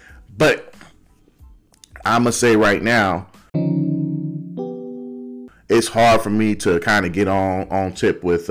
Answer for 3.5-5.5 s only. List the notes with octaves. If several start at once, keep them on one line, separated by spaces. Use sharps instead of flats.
D3 D#3 F3 C#4 D#4
B3 G4